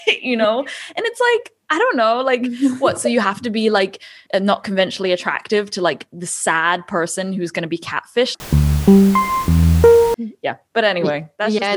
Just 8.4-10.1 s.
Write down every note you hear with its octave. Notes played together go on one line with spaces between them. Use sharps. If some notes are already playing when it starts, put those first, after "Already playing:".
D2
G3
C6
E2
A#4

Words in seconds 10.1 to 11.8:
Mm. Yeah, but anyway, that's yeah.